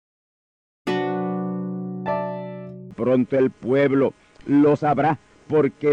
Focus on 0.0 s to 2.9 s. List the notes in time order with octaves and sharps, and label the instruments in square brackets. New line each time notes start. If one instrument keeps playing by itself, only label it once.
[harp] C3 F#3 [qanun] D4 F#4 B4
[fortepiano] D5 E5 A5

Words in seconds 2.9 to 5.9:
pronto el pueblo lo sabrá porque